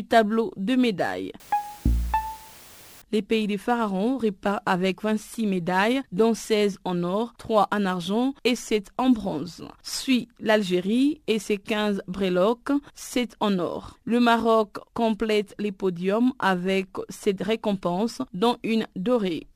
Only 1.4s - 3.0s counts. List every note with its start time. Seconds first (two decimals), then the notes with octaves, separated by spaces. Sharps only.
1.52 G#5
1.86 A#1
2.14 A5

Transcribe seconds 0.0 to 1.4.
tableau de médailles.